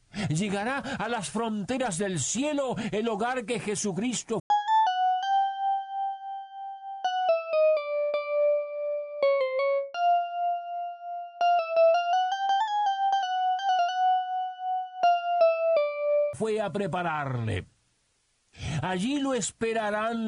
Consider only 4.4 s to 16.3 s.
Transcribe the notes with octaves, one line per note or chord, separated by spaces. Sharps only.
G#5
A5
F#5
G5
F#5
E5
D#5
D5
D5
C#5
C5
C#5
F5
F5
E5
E5
F5
F#5
G5
G5
A5
G#5
G5
G5
F#5
G5
F#5
F5
F#5
F5
E5
D5